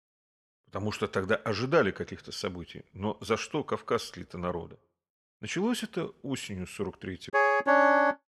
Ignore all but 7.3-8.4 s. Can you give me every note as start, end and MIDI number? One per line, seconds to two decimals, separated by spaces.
7.34 7.60 68
7.34 7.60 73
7.67 8.10 61
7.67 8.10 62
7.67 8.10 73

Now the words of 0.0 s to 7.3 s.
потому что тогда ожидали каких-то событий. Но за что кавказские-то народы? Началось это осенью 43